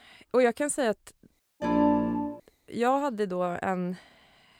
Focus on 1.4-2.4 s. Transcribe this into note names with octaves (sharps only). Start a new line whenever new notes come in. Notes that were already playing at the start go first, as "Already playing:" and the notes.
A#1 D4 E4 F4 D5 A5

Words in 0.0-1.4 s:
Och jag kan säga att